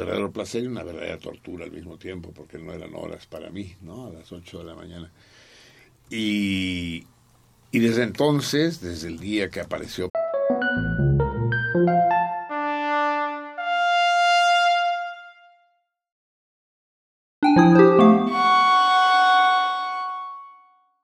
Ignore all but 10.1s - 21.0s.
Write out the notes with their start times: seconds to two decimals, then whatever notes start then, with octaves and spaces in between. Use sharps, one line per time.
10.15 E5
10.34 C#5
10.50 B3
10.62 F#6
10.77 A1
10.98 C#2
11.20 A#4
11.37 A#2
11.52 G6
11.75 F3
11.87 F5
12.11 A5
12.51 D4
13.59 F5
17.43 D4 G5 G#5
17.56 F3 E4 D#6
17.75 G4 C5
17.99 A3 B3 F5
18.30 F#5 C#6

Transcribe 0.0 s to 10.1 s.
verdadero placer y una verdadera tortura al mismo tiempo, porque no eran horas para mí, ¿no? A las 8 de la mañana. Y, y desde entonces, desde el día que apareció